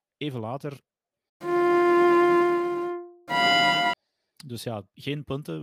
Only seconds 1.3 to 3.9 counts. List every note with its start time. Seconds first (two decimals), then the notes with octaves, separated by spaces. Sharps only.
1.46 F4
3.31 F5 B5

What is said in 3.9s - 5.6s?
Dus ja, geen punten.